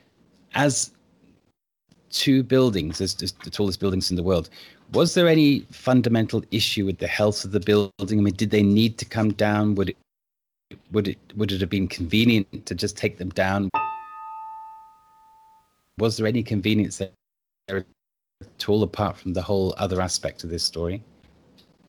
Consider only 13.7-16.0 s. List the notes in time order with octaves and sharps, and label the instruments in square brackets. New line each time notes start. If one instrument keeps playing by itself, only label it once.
[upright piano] A5 D#6 E7